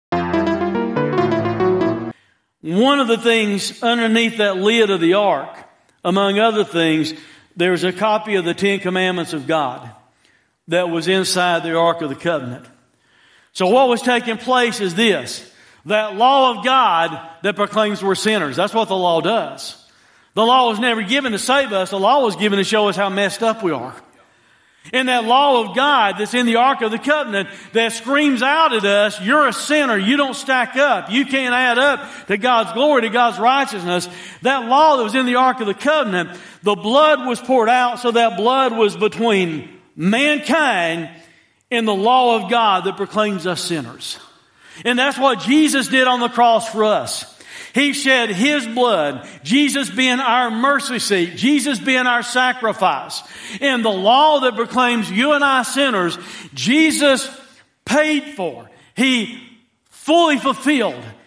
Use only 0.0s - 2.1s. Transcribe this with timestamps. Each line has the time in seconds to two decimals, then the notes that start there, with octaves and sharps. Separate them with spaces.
0.12 F2 F4
0.33 G3 E4
0.47 E4
0.54 G3
0.61 F4
0.75 A#3 A#4
0.96 D3 B4
1.13 F#4
1.18 A2 F4
1.31 E4
1.39 A1
1.45 F4
1.60 F#3 F#4
1.81 A#2 E4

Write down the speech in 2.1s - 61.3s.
one of the things underneath that lid of the ark, among other things, there was a copy of the Ten Commandments of God that was inside the Ark of the Covenant. So what was taking place is this. That law of God that proclaims we're sinners. That's what the law does. The law was never given to save us. The law was given to show us how messed up we are. And that law of God that's in the Ark of the Covenant that screams out at us, you're a sinner, you don't stack up, you can't add up to God's glory, to God's righteousness. That law that was in the Ark of the Covenant, the blood was poured out, so that blood was between mankind and the law of God that proclaims us sinners. And that's what Jesus did on the cross for us. He shed His blood, Jesus being our mercy seat, Jesus being our sacrifice. And the law that proclaims you and I sinners, Jesus paid for. He fully fulfilled